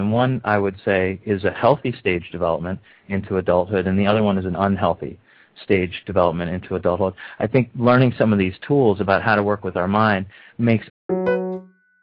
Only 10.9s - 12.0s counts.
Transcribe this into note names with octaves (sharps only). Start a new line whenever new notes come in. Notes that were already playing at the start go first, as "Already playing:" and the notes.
F#3
B4